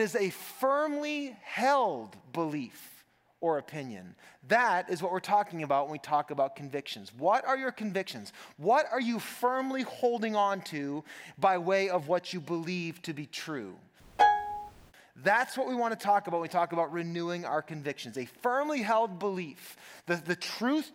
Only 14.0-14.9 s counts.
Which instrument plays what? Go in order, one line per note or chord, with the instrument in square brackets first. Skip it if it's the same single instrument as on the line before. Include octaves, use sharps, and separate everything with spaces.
[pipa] G#4 F#5 G#5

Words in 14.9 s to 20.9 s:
That's what we want to talk about when we talk about renewing our convictions. A firmly held belief, the, the truth